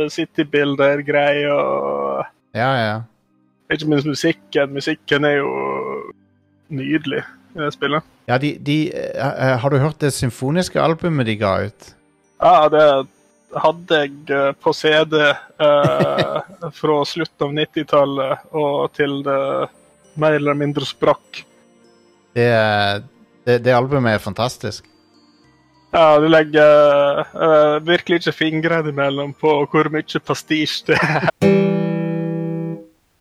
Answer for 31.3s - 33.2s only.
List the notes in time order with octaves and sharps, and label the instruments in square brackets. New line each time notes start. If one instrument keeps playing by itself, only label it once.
[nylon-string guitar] E3 G3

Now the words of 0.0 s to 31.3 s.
city builder-greia Ja, ja. ikke minst musikken. Musikken er jo nydelig i det spillet. Ja, de, de eh, eh, Har du hørt det symfoniske albumet de ga ut? Ja, det hadde jeg eh, på CD uh, fra slutten av 90-tallet og til det mer eller mindre sprakk. Det, det, det albumet er fantastisk. Ja, du legger uh, virkelig ikke fingrene imellom på hvor mye pastisj det er.